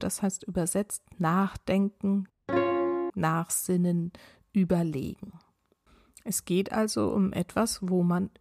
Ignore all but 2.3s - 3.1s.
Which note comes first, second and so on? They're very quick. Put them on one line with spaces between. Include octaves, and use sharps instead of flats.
C#4 F4 C#5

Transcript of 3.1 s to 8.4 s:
nachsinnen, überlegen. Es geht also um etwas, wo man